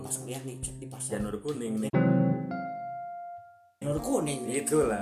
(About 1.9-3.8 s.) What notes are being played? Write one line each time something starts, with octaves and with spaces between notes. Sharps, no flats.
C3 D#3 E3 F#3 G#3 C4
F5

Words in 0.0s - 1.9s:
langsung lihat nih cek di pasar Janur kuning nih.